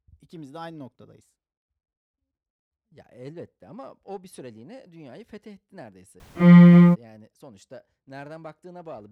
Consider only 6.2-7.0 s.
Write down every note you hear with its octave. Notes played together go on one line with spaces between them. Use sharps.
F3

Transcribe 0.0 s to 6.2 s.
İkimiz de aynı noktadayız. Ya elbette ama o bir süreliğine dünyayı fethetti neredeyse.